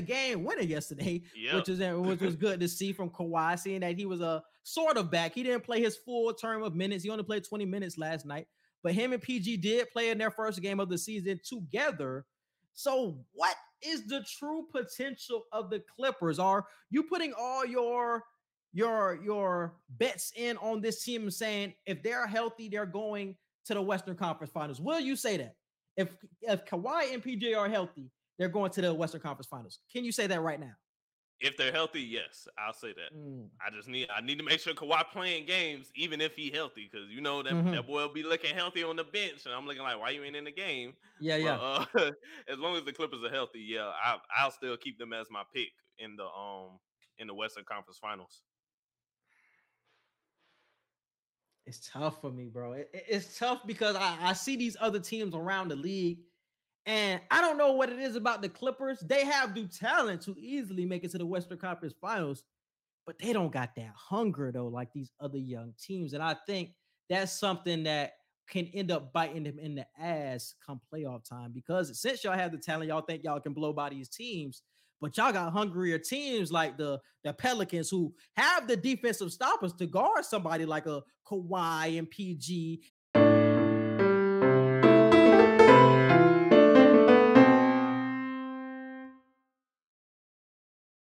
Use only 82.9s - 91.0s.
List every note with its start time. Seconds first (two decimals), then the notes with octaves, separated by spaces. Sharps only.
83.15 A2 D4
83.57 A2
83.99 G3
84.42 C3
84.83 A3 E4
85.12 E4
85.26 A3
85.32 G4
85.39 A4
85.59 A4
85.67 C3 B4
86.09 E3 F4
86.51 A3 D4
86.75 C4
86.79 D4
86.94 A3
87.08 B3
87.35 B2 C4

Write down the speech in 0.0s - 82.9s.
game winner yesterday, yep. which is uh, which was good to see from Kawhi, seeing that he was a sort of back. He didn't play his full term of minutes. He only played 20 minutes last night, but him and PG did play in their first game of the season together. So, what is the true potential of the Clippers? Are you putting all your your your bets in on this team saying if they're healthy, they're going to the Western Conference Finals? Will you say that? If if Kawhi and PJ are healthy, they're going to the Western Conference Finals. Can you say that right now? If they're healthy, yes, I'll say that. Mm. I just need I need to make sure Kawhi playing games, even if he healthy, because you know that mm-hmm. that boy will be looking healthy on the bench, and I'm looking like, why you ain't in the game? Yeah, yeah. uh, as long as the Clippers are healthy, yeah, I, I'll still keep them as my pick in the um in the Western Conference Finals. It's tough for me, bro. It, it's tough because I, I see these other teams around the league and I don't know what it is about the Clippers. They have the talent to easily make it to the Western Conference Finals, but they don't got that hunger though, like these other young teams. And I think that's something that can end up biting them in the ass come playoff time because since y'all have the talent, y'all think y'all can blow by these teams. But y'all got hungrier teams like the, the Pelicans who have the defensive stoppers to guard somebody like a Kawhi and PG.